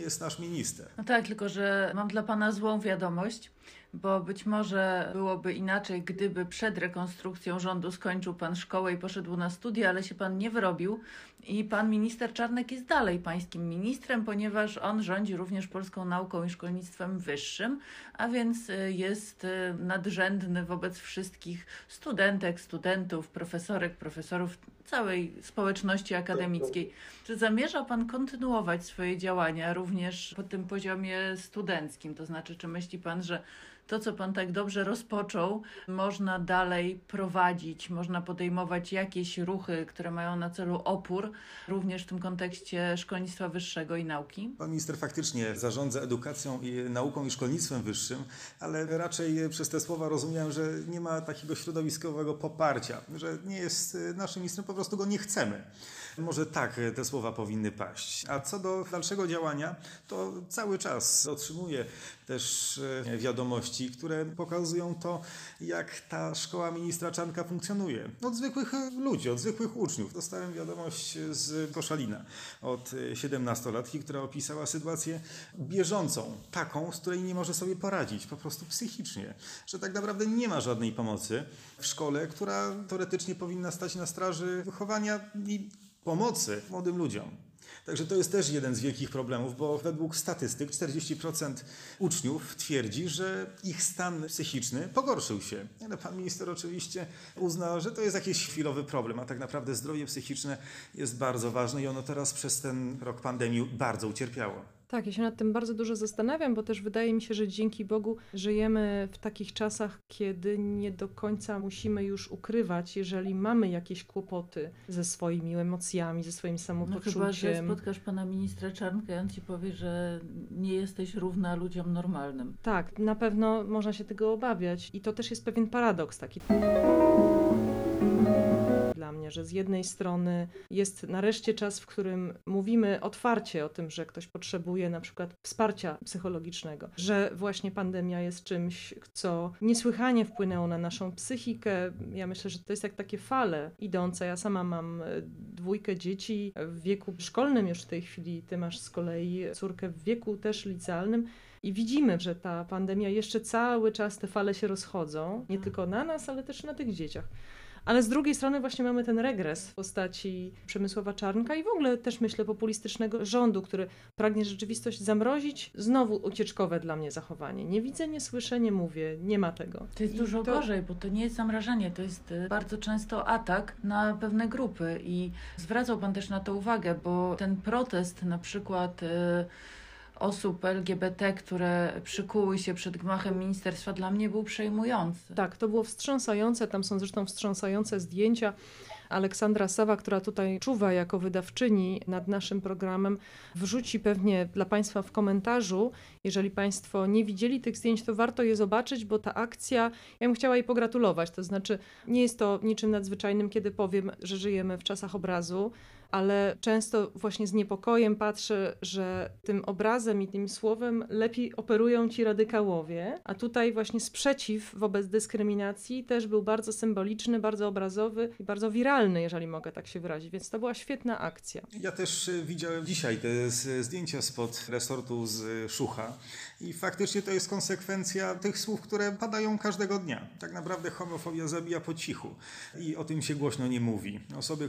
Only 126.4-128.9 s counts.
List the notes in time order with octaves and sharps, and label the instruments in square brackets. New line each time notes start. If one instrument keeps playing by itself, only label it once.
[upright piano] C#2 [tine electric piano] E5
[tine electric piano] D#5
[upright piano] F#3
[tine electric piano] C#5
[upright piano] B3 [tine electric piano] D#4 E4
[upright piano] B2 [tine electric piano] D#4
[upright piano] C#2
F#3
A2
C#4
E4
[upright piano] G#3 [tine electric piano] F#4
[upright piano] A2
[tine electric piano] D#5
[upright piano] C#4
A2
B3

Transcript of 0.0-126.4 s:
jest nasz minister. No tak, tylko że mam dla pana złą wiadomość bo być może byłoby inaczej, gdyby przed rekonstrukcją rządu skończył pan szkołę i poszedł na studia, ale się pan nie wyrobił i pan minister Czarnek jest dalej pańskim ministrem, ponieważ on rządzi również polską nauką i szkolnictwem wyższym, a więc y, jest y, nadrzędny wobec wszystkich studentek, studentów, profesorek, profesorów, całej społeczności akademickiej. Czy zamierza pan kontynuować swoje działania również po tym poziomie studenckim? To znaczy, czy myśli pan, że to, co Pan tak dobrze rozpoczął, można dalej prowadzić, można podejmować jakieś ruchy, które mają na celu opór, również w tym kontekście szkolnictwa wyższego i nauki? Pan minister faktycznie zarządza edukacją i nauką i szkolnictwem wyższym, ale raczej przez te słowa rozumiałem, że nie ma takiego środowiskowego poparcia, że nie jest naszym ministrem, po prostu go nie chcemy. Może tak te słowa powinny paść. A co do dalszego działania, to cały czas otrzymuję też e, wiadomości, które pokazują to, jak ta szkoła ministra Czanka funkcjonuje. Od zwykłych ludzi, od zwykłych uczniów. Dostałem wiadomość z Koszalina od 17-latki, która opisała sytuację bieżącą, taką, z której nie może sobie poradzić, po prostu psychicznie. Że tak naprawdę nie ma żadnej pomocy w szkole, która teoretycznie powinna stać na straży wychowania i pomocy młodym ludziom. Także to jest też jeden z wielkich problemów, bo według statystyk 40% uczniów twierdzi, że ich stan psychiczny pogorszył się. Ale pan minister oczywiście uznał, że to jest jakiś chwilowy problem, a tak naprawdę zdrowie psychiczne jest bardzo ważne i ono teraz przez ten rok pandemii bardzo ucierpiało. Tak, ja się nad tym bardzo dużo zastanawiam, bo też wydaje mi się, że dzięki Bogu żyjemy w takich czasach, kiedy nie do końca musimy już ukrywać, jeżeli mamy jakieś kłopoty ze swoimi emocjami, ze swoim samopoczuciem. No chyba, że spotkasz pana ministra Czarnka i on ci powie, że nie jesteś równa ludziom normalnym. Tak, na pewno można się tego obawiać i to też jest pewien paradoks taki